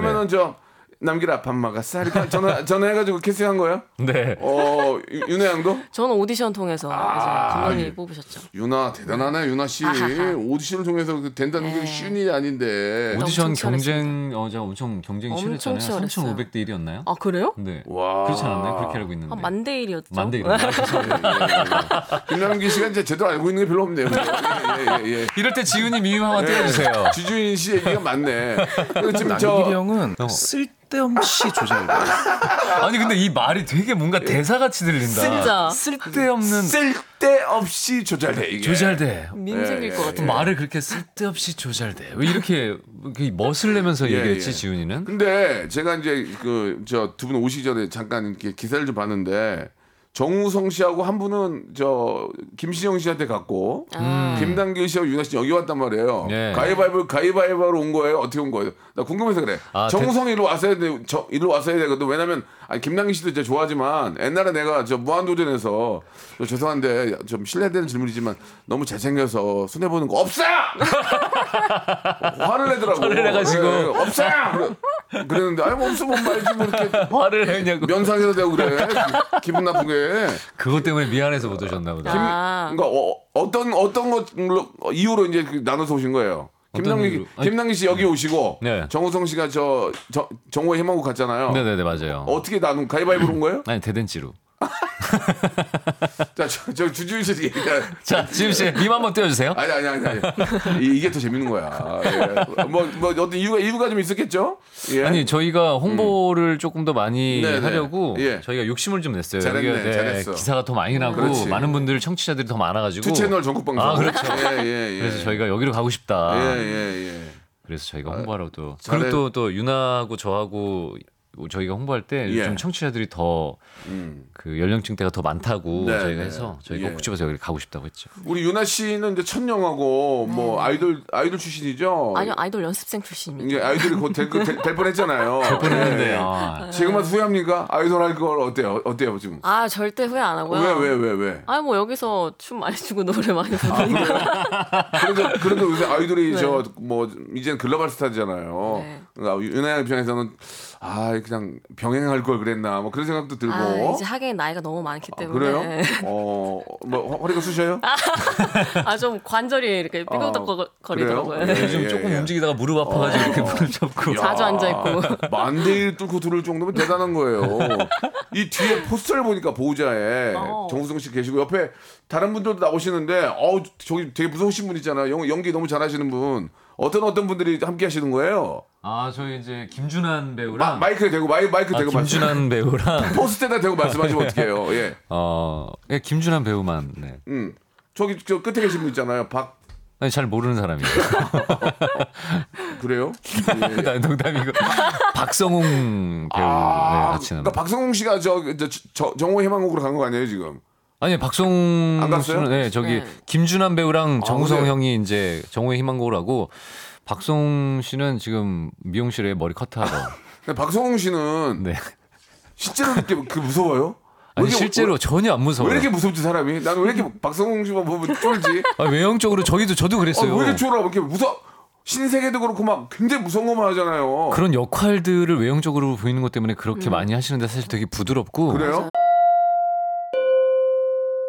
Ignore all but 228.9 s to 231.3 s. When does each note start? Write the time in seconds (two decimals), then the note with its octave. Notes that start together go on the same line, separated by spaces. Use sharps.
228.95 F5
230.13 C5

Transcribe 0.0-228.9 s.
그러면은 저 남기라 밥 먹었어? 이렇게 전화 전화해가지고 캐스팅한 거예요? 네. 어 유- 윤혜 양도? 저는 오디션 통해서 이제 감독님이 예. 뽑으셨죠. 유나 대단하네 유나 씨 아하하. 오디션을 통해서 그 된다는 게 네. 쉬운 일이 아닌데 오디션 경쟁 어 제가 엄청 경쟁이 엄청 치열했잖아요. 치열했어요. 3,500대 1이었나요? 아 그래요? 네. 와. 그렇지 않았나요? 그렇게 알고 있는데. 한 만대 일이었죠. 만대 1. 김남기 씨가 이제 제대로 알고 있는 게 별로 없네요. 예, 예, 예, 예. 이럴 때 지훈이 밈 한번 띄워주세요. 주주인 씨 얘기가 맞네. 그리고 지금 저 형은 쓸 데없이 조잘돼. 아니 근데 이 말이 되게 뭔가 대사같이 들린다. 진짜. 쓸데없는 쓸데없이 조잘돼 이게. 조잘돼. 밈 예, 생길 예, 것 같아요. 말을 그렇게 쓸데없이 조잘돼. 왜 이렇게 이렇게 멋을 내면서 예, 얘기했지 예. 지훈이는? 근데 제가 이제 그 저 두 분 오시기 전에 잠깐 이렇게 기사를 좀 봤는데 정우성 씨하고 한 분은 저 김신영 씨한테 갔고 아. 김단길 씨하고 윤아 씨 여기 왔단 말이에요. 예. 가위바위보 가위바위보로 온 거예요. 어떻게 온 거예요? 나 궁금해서 그래. 아, 정우성이 일로 왔어야 돼. 저 일로 왔어야 되거든. 왜냐면 아니 김단길 씨도 진짜 좋아하지만 옛날에 내가 저 무한도전에서 저 죄송한데 좀 실례되는 질문이지만 너무 잘생겨서 손해 보는 거 없어. 화를 내더라고. 화를 내가지고. 예, 예, 없어. 그랬는데 아니 뭐 없으면 말지 뭐 이렇게 화를 내냐고. 면상에서 대고 그래. 기- 기분 나쁘게. 그것 때문에 미안해서 못 오셨나 보다. 아. 그러니까 어, 떤 어떤 것로 이유로 이제 그 나눠서 오신 거예요. 김남기 김남기 씨 여기 오시고 네. 정우성 씨가 저, 저 정호의 희망고 갔잖아요. 네네네 맞아요. 어떻게 나눈 가위바위보 온 거예요? 아니 대댄지로. 자, 저, 저 주주인 씨 얘기가 자 지금 씨 밈 한번 띄워주세요. 아니 아니 아니 아니 이- 이게 더 재밌는 거야. 예. 뭐 뭐 어떤 이유가 이유가 좀 있었겠죠? 예. 아니 저희가 홍보를 조금 더 많이 네네. 하려고 예. 저희가 욕심을 좀 냈어요. 잘했네, 여기가, 잘했어. 기사가 더 많이 나고 그렇지. 많은 분들 청취자들이 더 많아가지고 투 채널 전국 방송. 아 그렇죠. 예, 예, 예. 그래서 저희가 여기로 가고 싶다. 예, 예, 예. 그래서 저희가 홍보하러 또 잘해. 그리고 또또 윤하고 저하고 저희가 홍보할 때 예. 요즘 청취자들이 더그 연령층대가 더 많다고 네, 저희가 네. 해서 저희가 예. 꼭 집어서 여기 가고 싶다고 했죠. 우리 유나 씨는 이제 첫 영화고 뭐 아이돌 아이돌 출신이죠. 아니요 아이돌 연습생 출신입니다. 이제 아이돌이 곧될 될, 될 뻔했잖아요. 될 뻔했는데, 아. 지금은 후회합니까? 아이돌 할 걸 어때요? 어때요 지금? 아 절대 후회 안 하고요. 왜 왜 왜 왜? 아니 뭐 여기서 춤 많이 추고 노래 많이 아, 부르니까. 그래도 그래도 요새 아이돌이 네. 저뭐 이제는 글로벌 스타잖아요. 네. 그러니까 윤아 입장에서는 아 그냥 병행할 걸 그랬나 뭐 그런 생각도 들고. 아 이제 하긴 나이가 너무 많기 아, 때문에. 그래요? 어, 뭐 허리가 쑤셔요? 아 좀 관절이 이렇게 삐걱거리더라고요. 그래요? 예, 요즘 예, 조금 예. 움직이다가 무릎 아파가지고 이렇게 무릎 잡고 자주 앉아 있고. 만대일 뚫고 들을 정도면 대단한 거예요. 이 뒤에 포스터를 보니까 보호자에 어. 정우성 씨 계시고 옆에 다른 분들도 나오시는데 어우 저기 되게 무서우신 분 있잖아요. 연, 연기 너무 잘하시는 분. 어떤 어떤 분들이 함께 하시는 거예요? 아 저희 이제 김준한 마, 배우랑 마 이크에 대고 마이, 마이크 아, 대고. 김준한 배우랑 포스트에다 대고 말씀하시면 어떡해요. 예. 어 예, 김준한 배우만 네. 음. 저기 저 끝에 계신 분 있잖아요. 박 아니, 잘 모르는 사람이에요. 그래요? 예. 나 농담이고 박성웅 배우 네, 같이 나온. 그러니까 박성웅 씨가 저, 저, 저 정오 희망곡으로 간 거 아니에요, 지금? 아니 박성웅 안 갔어요? 씨는 네 저기 네. 김준한 배우랑 정우성 그래요? 형이 이제 정오의 희망곡을 하고 박성웅 씨는 지금 미용실에 머리 커트하러. 근데 박성웅 씨는 네. 실제로 이렇게 그 무서워요? 왜 아니 이렇게- 실제로 왜, 전혀 안 무서워요. 왜 이렇게 무섭지 사람이? 나는 왜 이렇게 박성웅 씨만 보면 쫄지? 아, 외형적으로 저희도 저도 어, 그랬어요. 왜 이렇게 쫄아? 왜 이렇게 무서? 신세계도 그렇고 막 굉장히 무서운 것만 하잖아요. 그런 역할들을 외형적으로 보이는 것 때문에 그렇게 많이 하시는데 사실 되게 부드럽고 그래요?